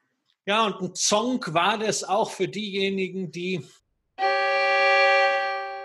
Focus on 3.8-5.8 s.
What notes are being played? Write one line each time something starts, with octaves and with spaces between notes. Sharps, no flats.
G4 C#5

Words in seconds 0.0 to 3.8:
Ja, und ein Zong war das auch für diejenigen, die